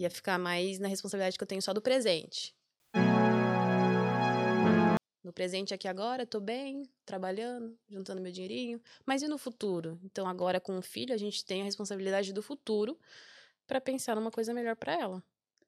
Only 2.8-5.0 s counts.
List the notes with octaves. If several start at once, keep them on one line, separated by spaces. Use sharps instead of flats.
B2 F#3 A3 G#5
G#5
G#5
G#2 F3 A3